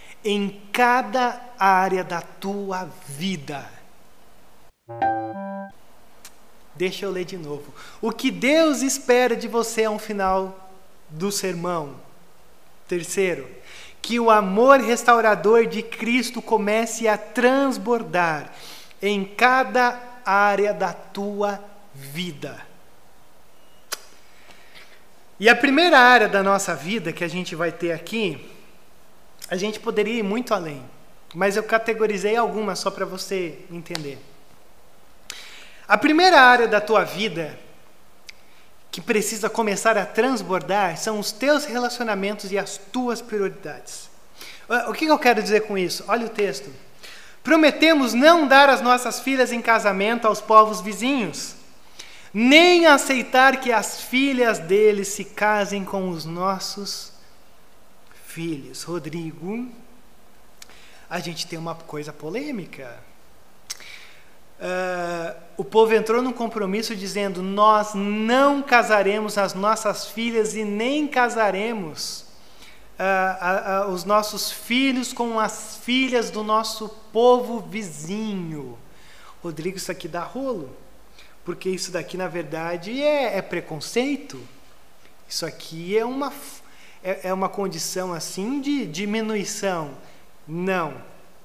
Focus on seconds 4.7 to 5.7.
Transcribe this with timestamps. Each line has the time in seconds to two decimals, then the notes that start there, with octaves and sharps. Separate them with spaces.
4.89 A#2
5.02 A2 G5
5.34 G3